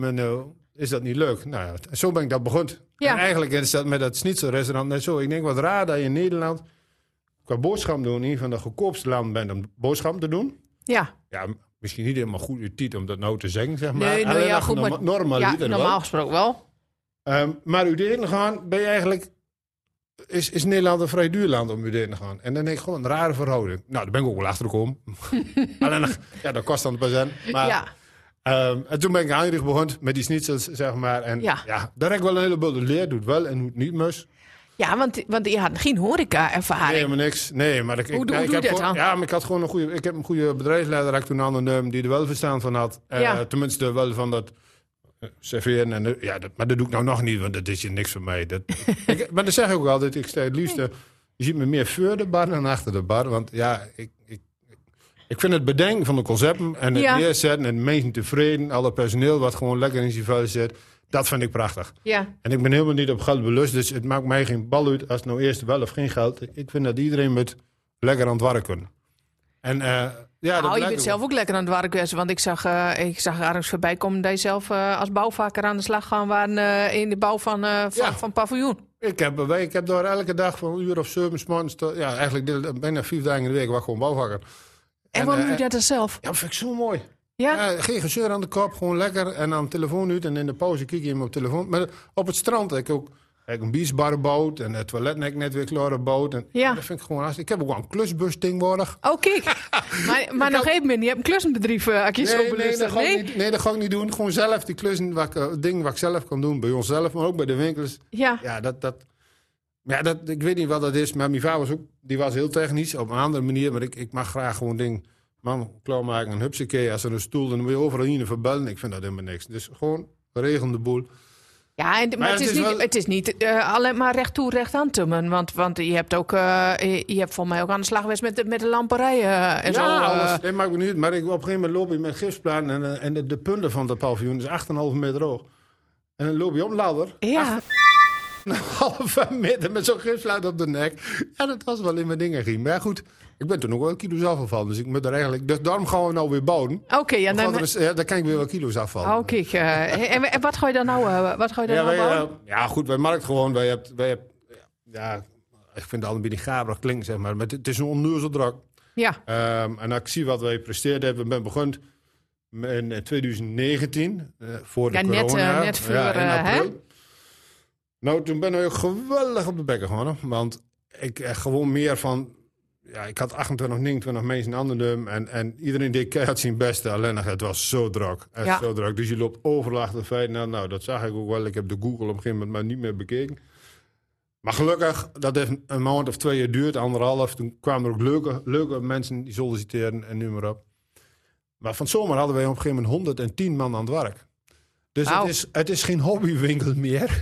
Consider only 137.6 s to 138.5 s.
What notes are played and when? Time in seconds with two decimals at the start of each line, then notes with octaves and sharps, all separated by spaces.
137.70 A6
137.73 B6
137.77 D6